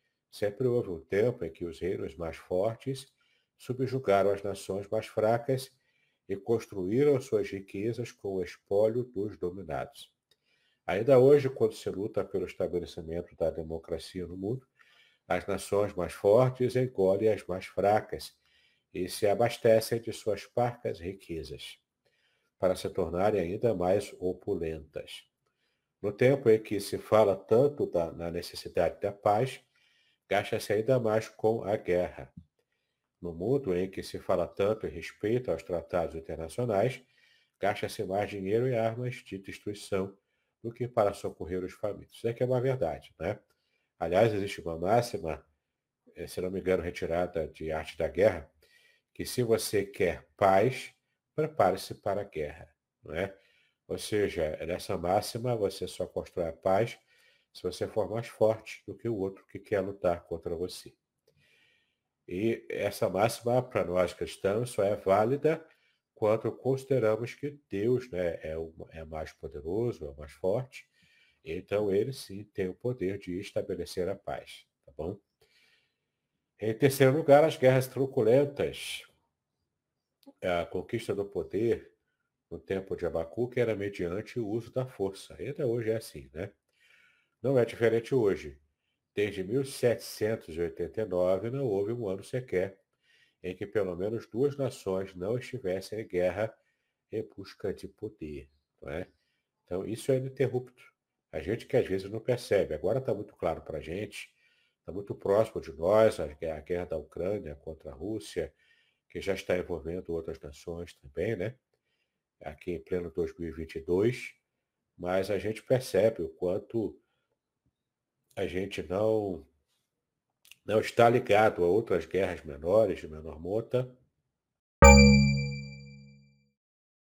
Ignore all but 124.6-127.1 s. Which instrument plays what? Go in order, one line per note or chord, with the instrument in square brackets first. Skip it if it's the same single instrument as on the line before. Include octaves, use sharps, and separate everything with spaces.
[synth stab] C#2 D7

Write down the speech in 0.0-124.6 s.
Sempre houve um tempo em que os reinos mais fortes subjugaram as nações mais fracas e construíram suas riquezas com o espólio dos dominados. Ainda hoje, quando se luta pelo estabelecimento da democracia no mundo, As nações mais fortes engolem as mais fracas e se abastecem de suas parcas riquezas, para se tornarem ainda mais opulentas. No tempo em que se fala tanto da, na necessidade da paz, gasta-se ainda mais com a guerra. No mundo em que se fala tanto em respeito aos tratados internacionais, gasta-se mais dinheiro em armas de destruição do que para socorrer os famintos. Isso aqui é uma verdade, né? Aliás, existe uma máxima, eh, se não me engano, retirada de Arte da Guerra, que se você quer paz, prepare-se para a guerra, não é? Ou seja, nessa máxima você só constrói a paz se você for mais forte do que o outro que quer lutar contra você. E essa máxima, para nós cristãos, só é válida quando consideramos que Deus né, é, o, é mais poderoso, é mais forte, então ele sim tem o poder de estabelecer a paz, tá bom? Em terceiro lugar, as guerras truculentas. A conquista do poder no tempo de Abacuque era mediante o uso da força. E até hoje é assim, né? Não é diferente hoje. Desde 1789 não houve um ano sequer em que pelo menos duas nações não estivessem em guerra em busca de poder. É? Então isso é ininterrupto. A gente que às vezes não percebe. Agora está muito claro para a gente, está muito próximo de nós, a guerra da Ucrânia contra a Rússia, que já está envolvendo outras nações também, né? Aqui em pleno 2022. Mas a gente percebe o quanto a gente não, não está ligado a outras guerras menores, de menor monta,